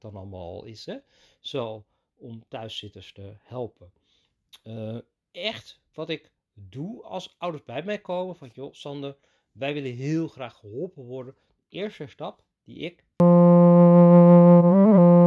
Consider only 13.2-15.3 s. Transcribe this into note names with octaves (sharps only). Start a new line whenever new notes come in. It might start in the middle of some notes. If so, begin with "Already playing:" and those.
Already playing: F3
F3
G3
A3
G3
F3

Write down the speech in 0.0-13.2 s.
dan allemaal is. Hè? Zo, om thuiszitters te helpen. Uh, echt wat ik doe als ouders bij mij komen, van joh, Sander, wij willen heel graag geholpen worden. De eerste stap die ik